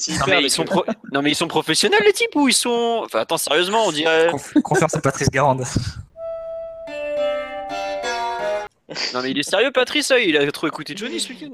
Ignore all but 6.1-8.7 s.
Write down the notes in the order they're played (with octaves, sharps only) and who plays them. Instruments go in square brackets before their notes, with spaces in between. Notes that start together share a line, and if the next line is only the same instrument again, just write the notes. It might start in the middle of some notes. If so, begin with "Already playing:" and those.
[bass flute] E5
[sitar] D4
[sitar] C4 [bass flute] D5
[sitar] G3 D4 [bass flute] F5
[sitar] A#3 F#4 B4
[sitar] G#3 F4 [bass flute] D#5